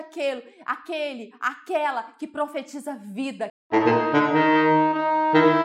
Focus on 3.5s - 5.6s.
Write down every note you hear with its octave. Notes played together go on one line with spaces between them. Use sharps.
A2 D#4
A#2
D3
D#3
D#4
D#4
D#3 E4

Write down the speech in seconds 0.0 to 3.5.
aquele, aquele, aquela que profetiza vida,